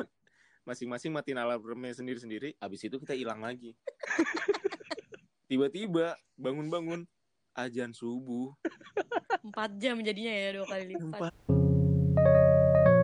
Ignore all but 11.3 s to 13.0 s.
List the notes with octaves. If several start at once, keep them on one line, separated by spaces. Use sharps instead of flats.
F2 C#3 F3
D#5
C#5
D#5
D#5
A#2 F3 C#5